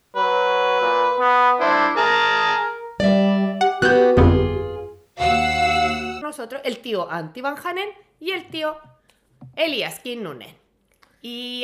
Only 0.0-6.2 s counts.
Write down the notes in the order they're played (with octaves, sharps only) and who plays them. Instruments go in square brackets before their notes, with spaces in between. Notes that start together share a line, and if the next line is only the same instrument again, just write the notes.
[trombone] F#3 [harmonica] B4
[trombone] A#2
B3
[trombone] D4 [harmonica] E4 C5
[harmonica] G#4 A5 A#5 [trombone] A#4
[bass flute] G3 [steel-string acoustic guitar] D5 E5
[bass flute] G4 [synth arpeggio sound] F#5
[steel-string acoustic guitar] B3 F#4 [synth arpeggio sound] F#6 G6
[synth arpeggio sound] G1 F2 B3 [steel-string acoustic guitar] F4 G#4
[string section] D#2 F#5 E6 [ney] F#4 [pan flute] F5